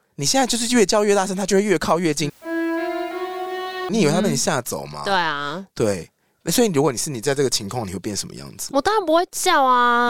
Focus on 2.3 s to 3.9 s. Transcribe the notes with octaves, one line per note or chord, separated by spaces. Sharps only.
E4
F4
F#4
F#4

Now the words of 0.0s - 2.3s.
你现在就是越叫越大声，它就会越靠越近。